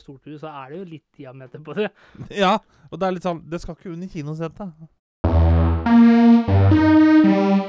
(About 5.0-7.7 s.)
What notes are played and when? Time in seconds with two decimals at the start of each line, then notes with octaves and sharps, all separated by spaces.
5.24 E2
5.86 A#3
6.48 G2
6.71 D#4
7.24 G3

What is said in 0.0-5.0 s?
stort hode, så er det jo litt diameter på det. Ja, og det er litt sånn Det skal ikke under kinosetet.